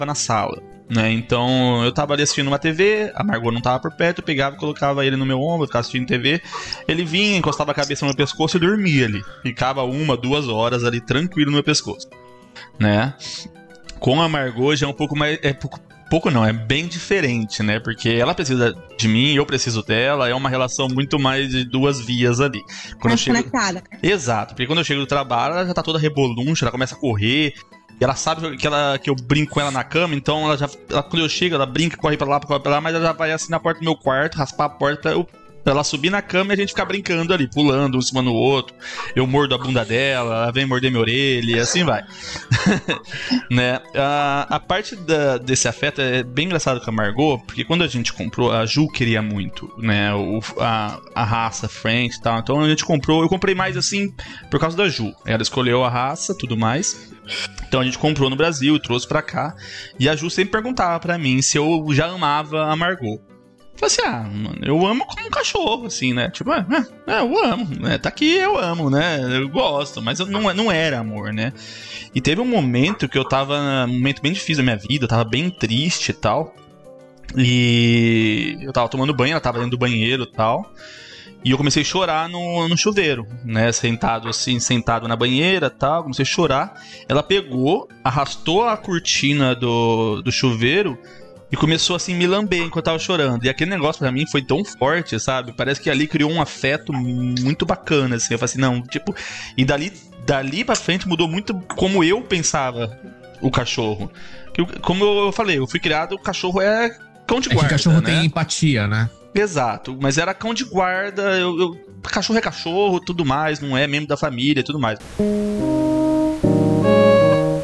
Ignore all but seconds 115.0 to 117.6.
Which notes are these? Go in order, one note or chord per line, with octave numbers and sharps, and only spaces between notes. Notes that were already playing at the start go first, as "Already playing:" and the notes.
G#3
C3 D#4
A2 D#3 F#3 D4
G#3 C#5
D#3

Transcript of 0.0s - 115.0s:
na sala. Né? Então eu tava ali assistindo uma TV, a Margot não tava por perto, eu pegava e colocava ele no meu ombro, ficava assistindo TV. Ele vinha, encostava a cabeça no meu pescoço e dormia ali. Ficava uma, duas horas ali tranquilo no meu pescoço. Né? Com a Margot já é um pouco mais. É pouco, pouco não, é bem diferente, né? Porque ela precisa de mim, eu preciso dela, é uma relação muito mais de duas vias ali. Quando eu chego, conectada. Exato, porque quando eu chego do trabalho, ela já tá toda reboluncha, ela começa a correr. E ela sabe que, ela, que eu brinco com ela na cama, então ela já. ela- quando eu chego, ela brinca, corre pra lá, corre pra lá, mas ela já vai assim na porta do meu quarto, raspar a porta pra, eu, pra ela subir na cama e a gente ficar brincando ali, pulando um em cima no outro. Eu mordo a bunda dela, ela vem morder minha orelha e assim vai. né? A, a parte da- desse afeto é bem engraçado com a Margot, porque quando a gente comprou, a Ju queria muito, né? O, a, a raça French e tal. Então a gente comprou, eu comprei mais assim por causa da Ju. Ela escolheu a raça, tudo mais. Então a gente comprou no Brasil e trouxe pra cá. E a Ju sempre perguntava pra mim se eu já amava a Margot. Falei assim, ah, mano, eu amo como um cachorro, assim, né? Tipo, é, eu amo, né? Tá aqui, eu amo, né? Eu gosto, mas não, não era amor, né? E teve um momento que eu tava, um momento bem difícil da minha vida, eu tava bem triste e tal. E eu tava tomando banho, ela tava dentro do banheiro e tal. E eu comecei a chorar no, no chuveiro, né? Sentado assim, sentado na banheira tal. Comecei a chorar. Ela pegou, arrastou a cortina do, do chuveiro e começou assim me lamber enquanto eu tava chorando. E aquele negócio para mim foi tão forte, sabe? Parece que ali criou um afeto muito bacana, assim. Eu falei assim, não, tipo. E dali, dali pra frente mudou muito como eu pensava o cachorro. Como eu falei, eu fui criado, o cachorro é cão de guarda. É que cachorro né? tem empatia, né? Exato, mas era cão de guarda, eu, eu, cachorro é cachorro, tudo mais, não é membro da família, tudo mais.